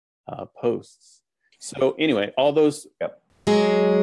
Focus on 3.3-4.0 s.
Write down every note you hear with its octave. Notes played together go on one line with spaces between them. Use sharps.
F#3 G#3 G#4